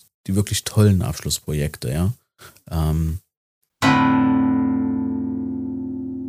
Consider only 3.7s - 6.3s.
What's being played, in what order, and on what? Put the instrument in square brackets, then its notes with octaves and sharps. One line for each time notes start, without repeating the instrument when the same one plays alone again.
[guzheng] F2 A2 D3 B4 B5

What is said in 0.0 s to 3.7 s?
die wirklich tollen Abschlussprojekte, ja. Ähm,